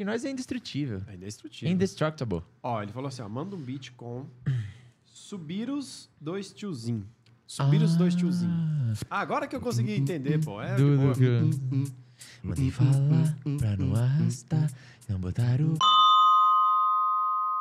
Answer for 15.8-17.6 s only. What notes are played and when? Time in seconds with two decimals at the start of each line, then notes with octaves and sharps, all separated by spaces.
15.81 C6 D#6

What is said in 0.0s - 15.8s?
Norris é indestrutível. É indestrutível. Indestructible. Ó, ele falou assim, ó. Manda um beat com... Subir os dois tiozinho. Subir os dois tiozinho. Ah, agora que eu consegui entender, pô. É Mandei falar pra não arrastar, não botar o